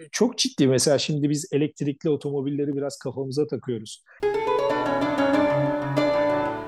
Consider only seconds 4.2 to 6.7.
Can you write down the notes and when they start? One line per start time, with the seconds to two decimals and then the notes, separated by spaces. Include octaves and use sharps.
4.23 G#4
4.34 A4
4.47 B4
4.58 C#5
4.69 B2 D4 D5
4.86 E2 C#4 C#5
5.01 F#3 D4 D5
5.18 G#2 C#4 C#5
5.33 G#3 D4 D5
5.50 C#3
5.66 F#3
5.82 C#3
5.97 E3 D4 D5
6.13 A2
6.30 F#3
6.45 A2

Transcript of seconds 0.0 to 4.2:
çok ciddi. Mesela şimdi biz elektrikli otomobilleri biraz kafamıza takıyoruz.